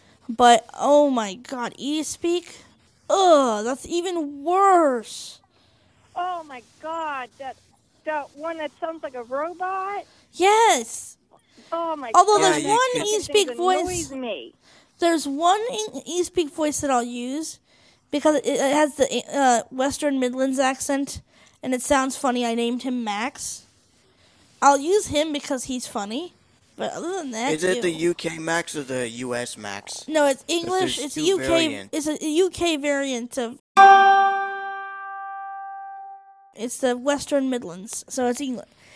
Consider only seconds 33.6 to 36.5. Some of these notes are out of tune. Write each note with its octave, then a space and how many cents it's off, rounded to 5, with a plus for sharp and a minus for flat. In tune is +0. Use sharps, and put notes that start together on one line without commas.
G4 +0 D6 +10